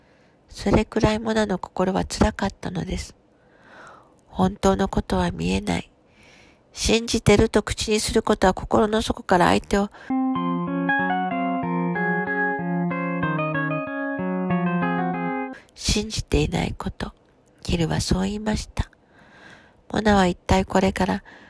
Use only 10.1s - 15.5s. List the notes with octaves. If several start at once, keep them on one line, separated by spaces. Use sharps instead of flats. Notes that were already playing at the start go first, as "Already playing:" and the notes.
Already playing: C4
F3 C6
C#4
G#5
F#3
F#5
C4 F5
F3 A#4
F#3 G#4
C#4 G#4
F3
C#4 C5
D#3 C5
D#5
C#4 C#5
D#5
C#4
F#3
F3 C#5
C5
C4 G#4
F#4
C4 G#4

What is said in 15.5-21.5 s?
信じていないこと。ギルはそう言いました。モナは一体これから